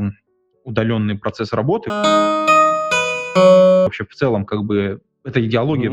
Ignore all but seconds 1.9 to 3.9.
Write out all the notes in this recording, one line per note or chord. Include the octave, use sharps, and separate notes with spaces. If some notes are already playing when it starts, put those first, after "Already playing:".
Already playing: G#3
D#4
D#5
B4
F#3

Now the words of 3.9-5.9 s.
Вообще, в целом, как бы это идеология mm-hmm.